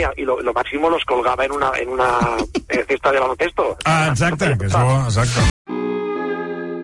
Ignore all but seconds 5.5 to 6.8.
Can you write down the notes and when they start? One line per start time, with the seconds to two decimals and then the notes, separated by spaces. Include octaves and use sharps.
5.68 B1 G#4
6.15 F2